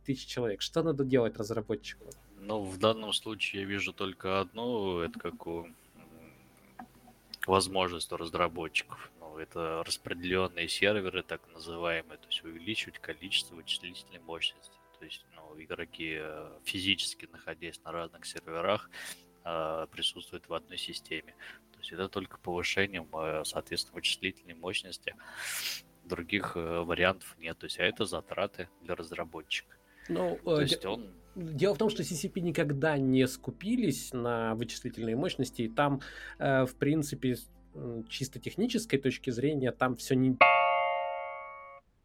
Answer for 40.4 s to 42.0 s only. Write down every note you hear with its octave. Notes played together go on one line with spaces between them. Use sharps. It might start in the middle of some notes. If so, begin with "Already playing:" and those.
C#5 D#5 F5 A5